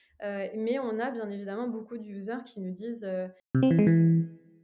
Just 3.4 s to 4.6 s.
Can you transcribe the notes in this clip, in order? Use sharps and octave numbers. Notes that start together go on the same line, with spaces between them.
C3
C4
E3
G#3
E3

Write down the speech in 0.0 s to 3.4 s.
Euh, mais on a bien évidemment beaucoup d'users qui nous disent,